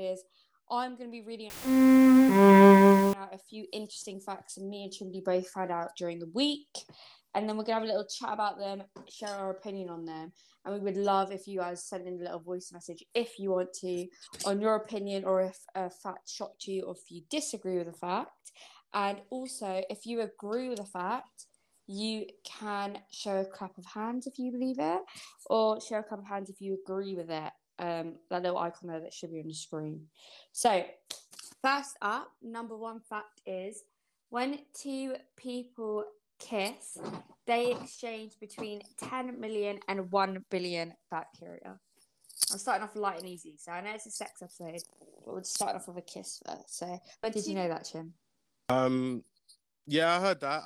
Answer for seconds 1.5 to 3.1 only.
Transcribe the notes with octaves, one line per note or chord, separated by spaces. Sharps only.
C4
G3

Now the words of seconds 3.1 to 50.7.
out a few interesting facts, and me and Chimdy both found out during the week, and then we're going to have a little chat about them, share our opinion on them, and we would love if you guys send in a little voice message if you want to on your opinion or if a fact shocked you or if you disagree with a fact, and also if you agree with a fact. You can show a clap of hands if you believe it, or show a clap of hands if you agree with it. Um, that little icon there that should be on the screen. So, first up, number one fact is when two people kiss, they exchange between 10 million and 1 billion bacteria. I'm starting off light and easy, so I know it's a sex episode, but we're starting off with a kiss first. So, when did you know that, Chim? Um, yeah, I heard that.